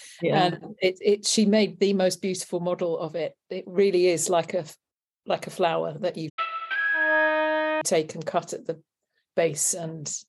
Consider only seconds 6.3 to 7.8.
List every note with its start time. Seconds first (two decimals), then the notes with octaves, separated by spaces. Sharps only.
6.38 E6
6.71 G6
6.76 G#6
6.95 D#4